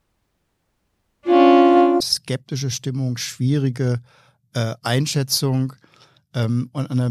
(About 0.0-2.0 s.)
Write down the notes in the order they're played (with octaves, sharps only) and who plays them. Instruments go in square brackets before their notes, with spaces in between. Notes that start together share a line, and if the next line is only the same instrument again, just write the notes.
[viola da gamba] C#4 D4 [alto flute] F4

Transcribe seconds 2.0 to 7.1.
skeptische Stimmung, schwierige äh, Einschätzung. Ähm, und an der